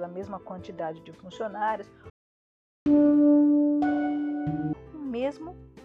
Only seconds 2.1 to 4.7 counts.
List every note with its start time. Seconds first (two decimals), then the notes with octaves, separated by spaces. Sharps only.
2.86 D4
3.82 F#5
4.47 D#3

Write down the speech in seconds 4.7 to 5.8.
o mesmo